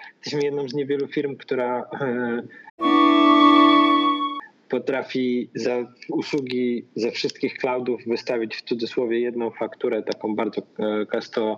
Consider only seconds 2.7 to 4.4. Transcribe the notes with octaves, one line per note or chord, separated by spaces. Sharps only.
B3 D4 E4 C#6